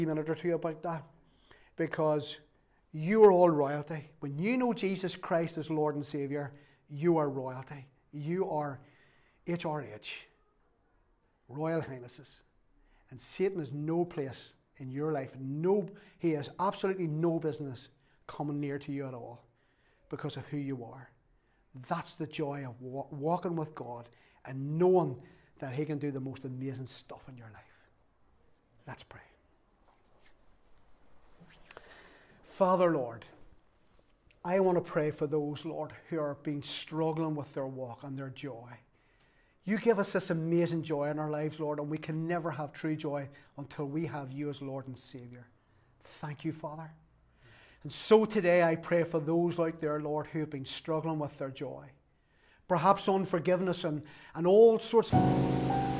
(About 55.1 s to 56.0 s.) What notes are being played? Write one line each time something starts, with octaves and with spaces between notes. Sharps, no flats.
C#2 C3 D#3 F#3 F#5
G5